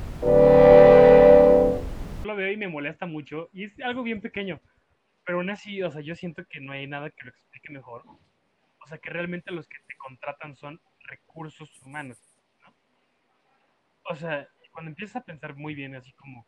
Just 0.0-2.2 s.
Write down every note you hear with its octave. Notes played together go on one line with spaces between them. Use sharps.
D2 D3 F#3 C4 B4 D5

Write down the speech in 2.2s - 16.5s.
lo veo y me molesta mucho, y es algo bien pequeño, pero aún así, o sea, yo siento que no hay nada que lo explique mejor. O sea, que realmente los que te contratan son recursos humanos, ¿no? O sea, cuando empiezas a pensar muy bien así como